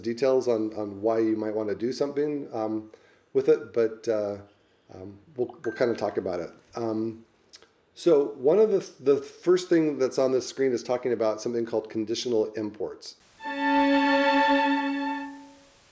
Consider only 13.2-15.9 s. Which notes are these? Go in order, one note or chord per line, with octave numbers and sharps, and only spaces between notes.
C#4 A5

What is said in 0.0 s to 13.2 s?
details on, on why you might want to do something um, with it, but uh, um, we'll we'll kind of talk about it. Um, so one of the the first thing that's on this screen is talking about something called conditional imports.